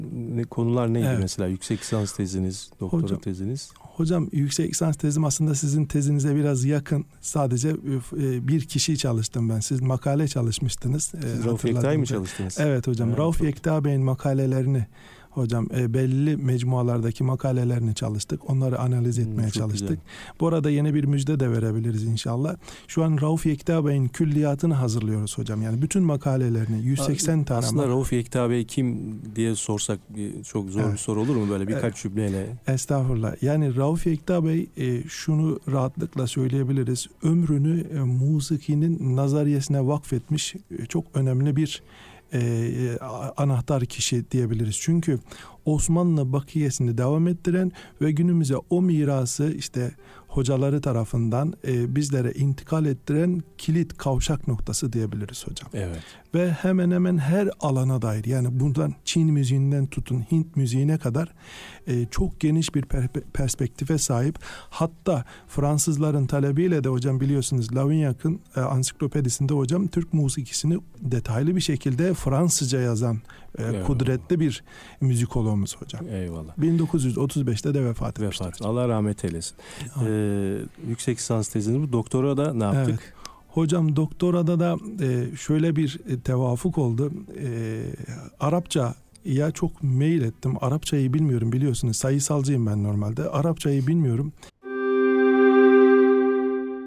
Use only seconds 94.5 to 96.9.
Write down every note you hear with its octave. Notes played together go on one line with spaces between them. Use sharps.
C4 G4